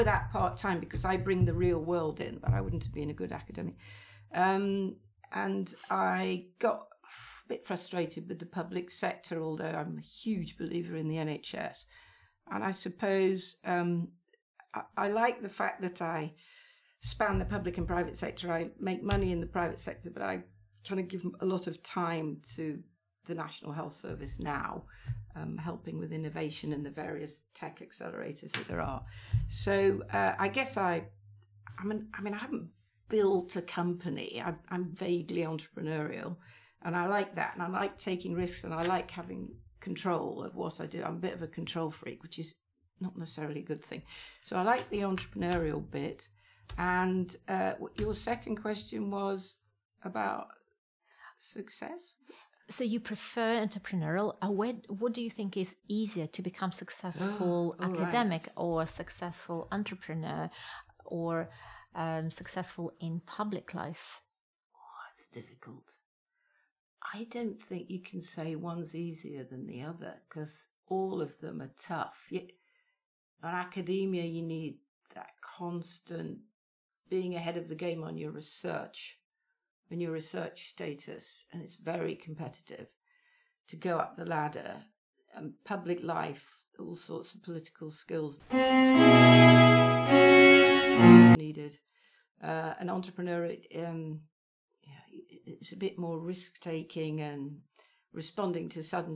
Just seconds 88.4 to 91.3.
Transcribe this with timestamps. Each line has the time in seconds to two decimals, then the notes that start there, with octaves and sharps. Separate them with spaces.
88.52 C4
88.96 B2 E4 G#4
90.07 C#4 F#4
90.95 A#2 F3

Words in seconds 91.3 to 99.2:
needed. Uh, an entrepreneur, it, um, yeah, it's a bit more risk taking and responding to sudden